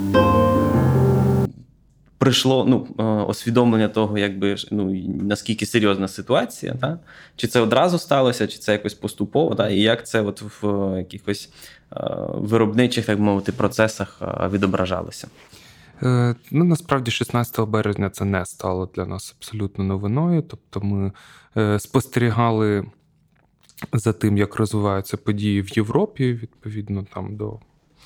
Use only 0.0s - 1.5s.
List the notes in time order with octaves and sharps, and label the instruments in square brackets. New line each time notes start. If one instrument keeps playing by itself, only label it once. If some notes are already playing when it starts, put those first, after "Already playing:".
Already playing: [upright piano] G2
[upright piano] D#2 [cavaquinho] C5
[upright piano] A#3
D3
F1
G3
G3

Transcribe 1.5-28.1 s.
прийшло ну, освідомлення того, якби ну, наскільки серйозна ситуація, та? чи це одразу сталося, чи це якось поступово, та? і як це от в якихось Е, виробничих, так мовити, процесах е, відображалося? Е, ну, насправді, 16 березня це не стало для нас абсолютно новиною. Тобто, ми спостерігали за тим, як розвиваються події в Європі, відповідно, там до